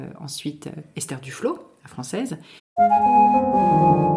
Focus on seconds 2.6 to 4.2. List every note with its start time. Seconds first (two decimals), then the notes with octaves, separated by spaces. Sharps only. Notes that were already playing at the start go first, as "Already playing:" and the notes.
2.78 G#3 F5
2.90 G#5
2.97 G#3
3.02 B3 G#5
3.15 G#3
3.25 B3
3.34 C4
3.44 B3
3.53 G3 G#5
3.61 F3
3.71 D#3
3.81 F3
3.90 D3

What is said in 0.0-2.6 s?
ensuite Esther Duflo, la française,